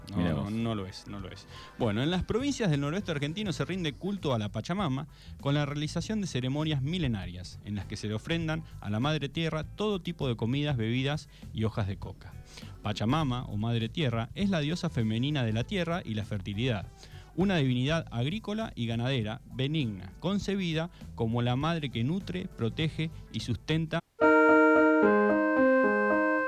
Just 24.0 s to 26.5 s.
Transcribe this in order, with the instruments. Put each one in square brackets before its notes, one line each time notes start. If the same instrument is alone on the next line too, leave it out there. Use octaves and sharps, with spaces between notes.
[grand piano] D#4 [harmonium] A#4
[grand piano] D#4
D#4
[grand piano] G#3 [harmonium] C5
[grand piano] D#4
C4
G#3
D#4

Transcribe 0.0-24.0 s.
no, no, no lo es, no lo es. Bueno, en las provincias del noroeste argentino se rinde culto a la Pachamama con la realización de ceremonias milenarias en las que se le ofrendan a la Madre Tierra todo tipo de comidas, bebidas y hojas de coca. Pachamama o Madre Tierra es la diosa femenina de la tierra y la fertilidad, una divinidad agrícola y ganadera benigna, concebida como la madre que nutre, protege y sustenta